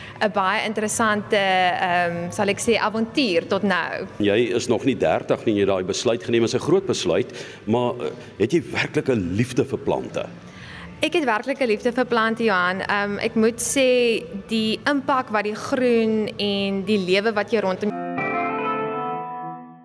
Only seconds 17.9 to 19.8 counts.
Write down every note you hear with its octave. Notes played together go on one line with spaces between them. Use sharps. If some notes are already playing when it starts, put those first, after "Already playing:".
Already playing: F3 C4
D3 A3 C4 G4
F4
A4
B4
A4
E3 B3